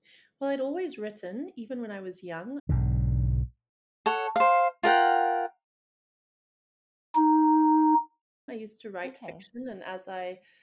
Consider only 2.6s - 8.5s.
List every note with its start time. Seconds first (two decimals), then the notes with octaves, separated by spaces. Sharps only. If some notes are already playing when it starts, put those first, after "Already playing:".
2.69 B1 G#2 D3
4.06 A4 C#5 F#5
4.36 C5 F5
4.83 F4 A#4 F#5 G5
7.15 D#4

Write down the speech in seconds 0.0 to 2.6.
Well, I'd always written, even when I was young.